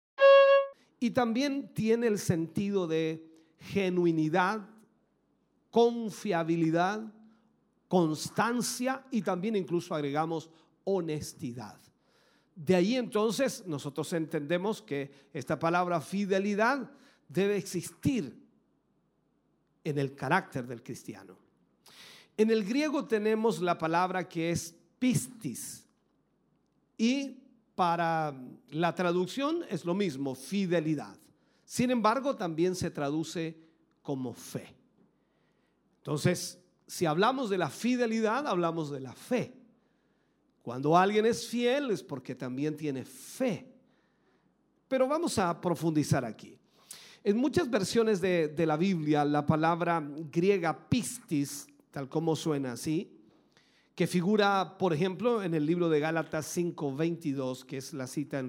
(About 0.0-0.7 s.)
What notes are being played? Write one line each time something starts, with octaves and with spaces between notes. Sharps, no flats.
C#5